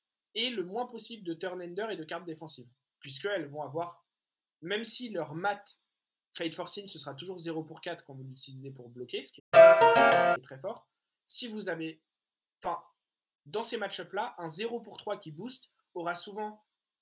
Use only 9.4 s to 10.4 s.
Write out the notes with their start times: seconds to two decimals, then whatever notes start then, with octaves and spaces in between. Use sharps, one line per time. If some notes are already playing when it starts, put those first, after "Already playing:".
9.54 F3 G3 E4
9.81 A#4
9.96 A#3 C#4 G4
10.12 F3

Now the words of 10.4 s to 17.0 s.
est très fort. Si vous avez. Enfin, dans ces match-ups-là, un 0 pour 3 qui booste aura souvent